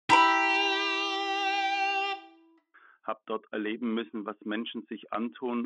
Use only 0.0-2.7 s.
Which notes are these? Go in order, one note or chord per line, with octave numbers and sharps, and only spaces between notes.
E4 G4 A#5 B5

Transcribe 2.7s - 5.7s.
habe dort erleben müssen, was Menschen sich antun.